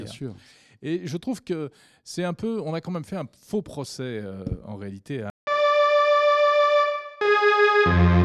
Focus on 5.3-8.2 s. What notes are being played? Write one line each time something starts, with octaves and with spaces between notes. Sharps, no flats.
D5
G#4
F2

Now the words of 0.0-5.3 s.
Bien sûr. Et je trouve que c'est un peu, on a quand même fait un faux procès euh, en réalité à